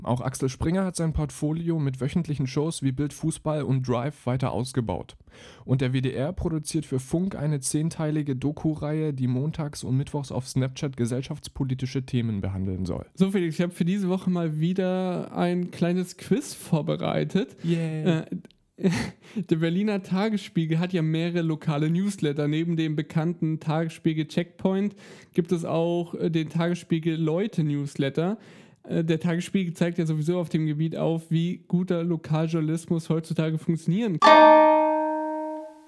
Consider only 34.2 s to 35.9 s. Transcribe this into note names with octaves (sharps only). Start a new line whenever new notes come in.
D#4 A5 D6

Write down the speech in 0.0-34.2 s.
Auch Axel Springer hat sein Portfolio mit wöchentlichen Shows wie Bild Fußball und Drive weiter ausgebaut. Und der WDR produziert für Funk eine zehnteilige Doku-Reihe, die montags und mittwochs auf Snapchat gesellschaftspolitische Themen behandeln soll. So Felix, ich habe für diese Woche mal wieder ein kleines Quiz vorbereitet. Yeah. Äh, der Berliner Tagesspiegel hat ja mehrere lokale Newsletter. Neben dem bekannten Tagesspiegel Checkpoint gibt es auch äh, den Tagesspiegel Leute Newsletter. Äh, der Tagesspiegel zeigt ja sowieso auf dem Gebiet auf, wie guter Lokaljournalismus heutzutage funktionieren